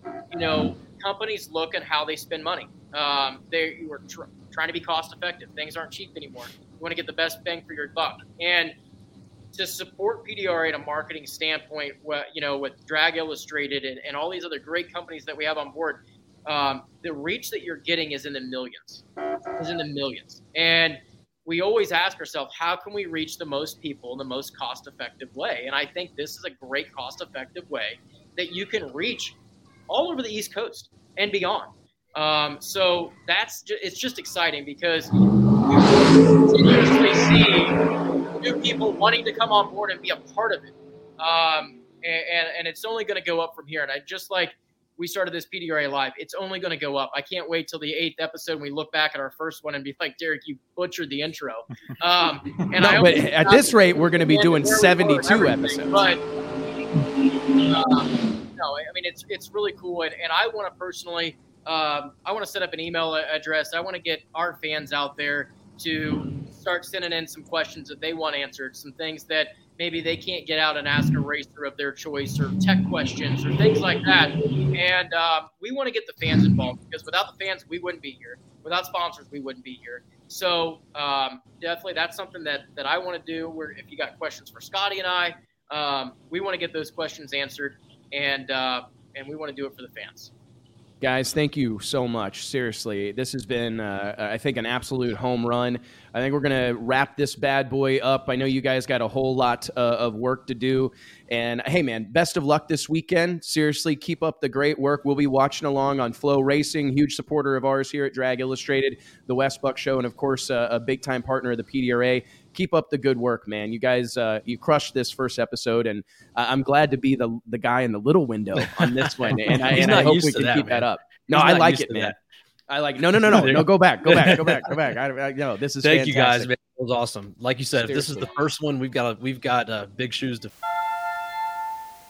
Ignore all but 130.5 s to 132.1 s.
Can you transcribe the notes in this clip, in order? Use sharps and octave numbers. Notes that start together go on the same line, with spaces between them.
F5 A5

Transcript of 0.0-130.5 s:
you know, companies look at how they spend money. Um, they were tr- trying to be cost effective. Things aren't cheap anymore. You want to get the best bang for your buck. And to support PDRA in a marketing standpoint, you know, with Drag Illustrated and, and all these other great companies that we have on board, um, the reach that you're getting is in the millions, is in the millions. And we always ask ourselves, how can we reach the most people in the most cost-effective way? And I think this is a great cost-effective way that you can reach all over the East Coast and beyond. Um, so that's just, it's just exciting because we continuously see new people wanting to come on board and be a part of it. Um, and, and it's only going to go up from here. And I just like we started this PDRA live, it's only going to go up. I can't wait till the eighth episode when we look back at our first one and be like, Derrick, you butchered the intro. Um, and no, but at this rate, we're going to be doing 72 episodes. But um, no, I mean, it's, it's really cool. And, and I want to personally, um, I want to set up an email address. I want to get our fans out there to start sending in some questions that they want answered, some things that maybe they can't get out and ask a racer of their choice, or tech questions, or things like that. And um, we want to get the fans involved because without the fans, we wouldn't be here. Without sponsors, we wouldn't be here. So um, definitely, that's something that that I want to do. Where if you got questions for Scotty and I, um, we want to get those questions answered, and uh, and we want to do it for the fans. Guys, thank you so much. Seriously, this has been, uh, I think, an absolute home run. I think we're going to wrap this bad boy up. I know you guys got a whole lot uh, of work to do. And hey, man, best of luck this weekend. Seriously, keep up the great work. We'll be watching along on FloRacing, huge supporter of ours here at Drag Illustrated, the Wes Buck Show, and of course, uh, a big time partner of the PDRA keep up the good work, man. You guys, uh, you crushed this first episode, and I'm glad to be the the guy in the little window on this one, and I, and I hope we can that, keep man. that up. No, I like it, man. That. I like. No, no, no, no, no. Go back, go back, go back, go back. I, I no, this is. Thank fantastic. you guys, man. It was awesome. Like you said, Seriously. if this is the first one, we've got a, we've got uh, big shoes to